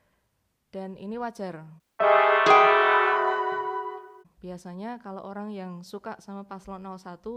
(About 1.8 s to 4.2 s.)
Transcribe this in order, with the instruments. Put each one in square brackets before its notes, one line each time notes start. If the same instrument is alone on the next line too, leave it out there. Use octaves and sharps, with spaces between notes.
[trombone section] G#2 G3 A3 [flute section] G4 G#4 [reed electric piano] D#5 E5
[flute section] F#4 B5 [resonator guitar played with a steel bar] G#4 G5